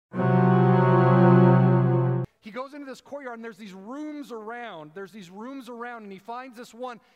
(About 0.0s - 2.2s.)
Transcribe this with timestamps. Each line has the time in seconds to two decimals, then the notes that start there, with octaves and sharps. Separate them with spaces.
0.15 C3 F3 F#3